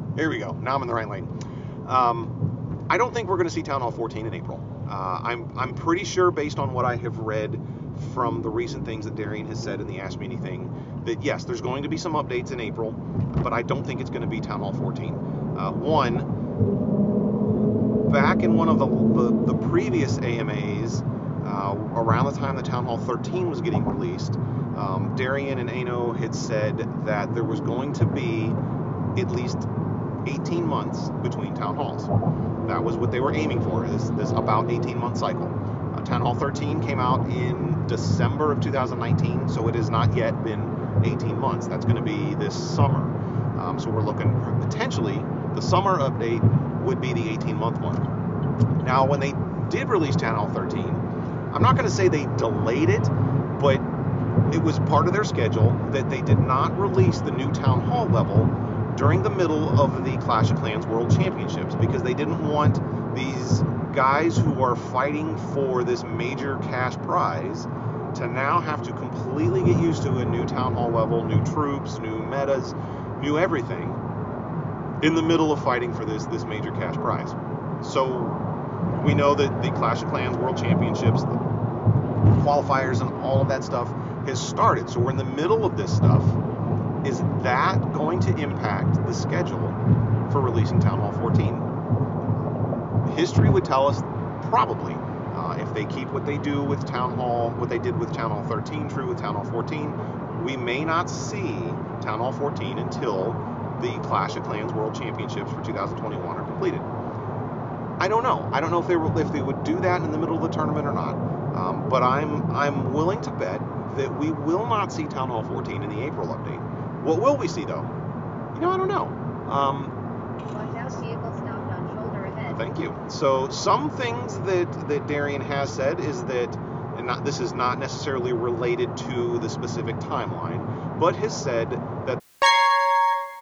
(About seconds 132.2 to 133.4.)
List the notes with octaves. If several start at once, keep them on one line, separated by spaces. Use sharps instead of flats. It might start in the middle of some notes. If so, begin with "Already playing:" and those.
C#5 A#5 C#6 G#6 C7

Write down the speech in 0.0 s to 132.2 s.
here we go. Now I'm in the right lane. Um, I don't think we're going to see Town Hall 14 in April. Uh, I'm I'm pretty sure, based on what I have read from the recent things that Darian has said in the Ask Me Anything, that yes, there's going to be some updates in April, but I don't think it's going to be Town Hall 14. Uh, one, back in one of the, the, the previous AMAs, uh, around the time the Town Hall 13 was getting released, um, Darian and Ano had said that there was going to be at least 18 months between town halls. That was what they were aiming for, this, this about 18 month cycle. Uh, town Hall 13 came out in December of 2019, so it has not yet been 18 months. That's going to be this summer. Um, so we're looking potentially the summer update would be the 18 month one. Now, when they did release Town Hall 13, I'm not going to say they delayed it, but it was part of their schedule that they did not release the new Town Hall level during the middle of the Clash of Clans World Championships because they didn't want these guys who are fighting for this major cash prize to now have to completely get used to a new Town Hall level, new troops, new metas, new everything in the middle of fighting for this this major cash prize. So we know that the Clash of Clans World Championships, the qualifiers, and all of that stuff has started. So we're in the middle of this stuff. Is that going to impact the schedule for releasing Town Hall 14? History would tell us probably. Uh, if they keep what they do with Town Hall, what they did with Town Hall 13 true with Town Hall 14, we may not see Town Hall 14 until the Clash of Clans World Championships for 2021 are completed. I don't know. I don't know if they were, if they would do that in the middle of the tournament or not. Um, but I'm I'm willing to bet that we will not see Town Hall 14 in the April update. What will we see though? You know, I don't know. Um, Watch out, vehicle stopped on shoulder ahead. Thank you. So some things that that Darian has said is that, and not this is not necessarily related to the specific timeline, but has said that